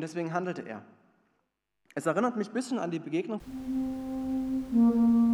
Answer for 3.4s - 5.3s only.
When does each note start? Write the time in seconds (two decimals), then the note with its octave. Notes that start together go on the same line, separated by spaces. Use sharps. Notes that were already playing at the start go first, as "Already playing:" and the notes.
3.46 C4
3.67 C4
4.71 A#3
4.93 A#3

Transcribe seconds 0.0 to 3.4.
deswegen handelte er. Es erinnert mich ein bisschen an die Begegnung